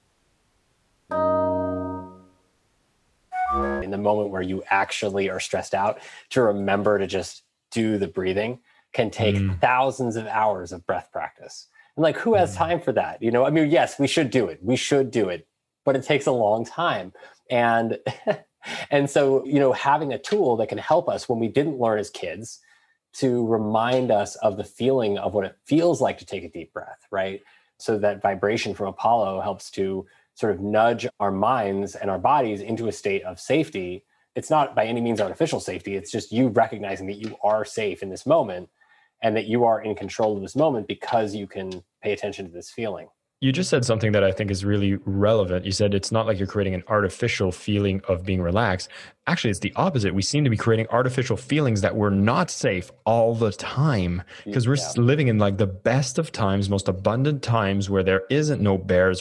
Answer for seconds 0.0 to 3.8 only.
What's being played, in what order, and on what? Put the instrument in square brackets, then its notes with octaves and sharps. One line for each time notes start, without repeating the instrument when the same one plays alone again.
[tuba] F#2 [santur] D#4
[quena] F#5
[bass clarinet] C#2 [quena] D6
[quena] C#5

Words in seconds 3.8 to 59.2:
In the moment where you actually are stressed out, to remember to just do the breathing can take mm. thousands of hours of breath practice. And like, who has mm. time for that? You know, I mean, yes, we should do it. We should do it, but it takes a long time. And and so, you know, having a tool that can help us when we didn't learn as kids to remind us of the feeling of what it feels like to take a deep breath, right? So that vibration from Apollo helps to sort of nudge our minds and our bodies into a state of safety. It's not by any means artificial safety, it's just you recognizing that you are safe in this moment and that you are in control of this moment because you can pay attention to this feeling. You just said something that I think is really relevant. You said it's not like you're creating an artificial feeling of being relaxed. Actually, it's the opposite. We seem to be creating artificial feelings that we're not safe all the time because we're yeah. living in like the best of times, most abundant times where there isn't no bears